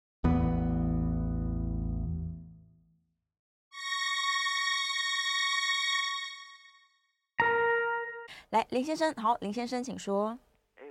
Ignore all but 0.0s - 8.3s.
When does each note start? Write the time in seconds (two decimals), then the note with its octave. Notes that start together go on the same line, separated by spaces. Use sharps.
0.24 A1 E2 E3 B3
3.70 C#6 A#6
7.40 A#4 A#5